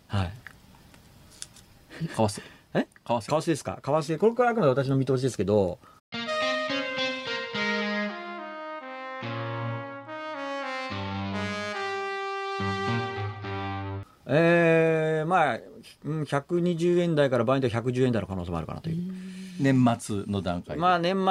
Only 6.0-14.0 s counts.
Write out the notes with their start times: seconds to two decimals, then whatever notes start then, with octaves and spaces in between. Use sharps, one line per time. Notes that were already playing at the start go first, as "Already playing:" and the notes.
6.14 A#3
6.28 D#5
6.42 C4
6.70 C#4 C5
6.98 C4
7.27 A#3
7.54 G#3 A#4
7.82 G#4
8.11 F4
8.39 D#4
8.81 C4
9.23 A#2 C#4
10.07 D#4
10.35 C#4
10.63 C4
10.91 G2
11.33 G#3
11.75 G4
12.60 G2
12.88 A#2
13.16 G#2
13.44 G2 G4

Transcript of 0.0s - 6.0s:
はい。為替。え？為替。為替ですか？為替、これからあくまで私の見通しですけど、